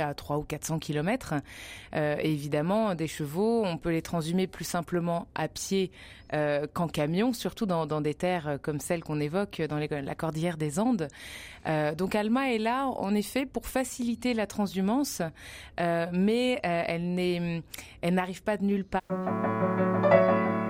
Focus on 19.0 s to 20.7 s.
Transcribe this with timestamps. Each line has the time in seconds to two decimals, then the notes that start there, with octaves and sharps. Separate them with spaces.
19.10 F#3
19.27 A2
19.44 A2
19.60 F#3
19.78 F#3
19.94 A2
20.03 D5
20.11 F#3 C#5 E5
20.28 A2
20.45 A2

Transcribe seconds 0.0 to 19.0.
à 3 ou 400 kilomètres. Euh, évidemment, des chevaux, on peut les transhumer plus simplement à pied euh, qu'en camion, surtout dans, des terres comme celles qu'on évoque dans la cordillère des Andes. Donc Alma est là, en effet, pour faciliter la transhumance, mais elle n'arrive pas de nulle